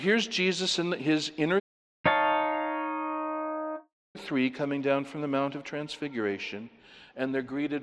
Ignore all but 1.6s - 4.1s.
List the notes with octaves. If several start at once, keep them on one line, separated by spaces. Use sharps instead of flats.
D#4 C#5 F5 A5